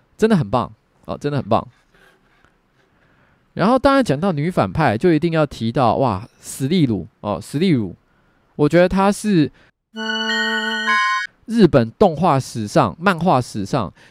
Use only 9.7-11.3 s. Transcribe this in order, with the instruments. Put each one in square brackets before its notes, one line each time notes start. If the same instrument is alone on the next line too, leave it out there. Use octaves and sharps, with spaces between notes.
[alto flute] A3 [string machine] F#6
[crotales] A#6 G7
[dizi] C6 [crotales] G#6 C#7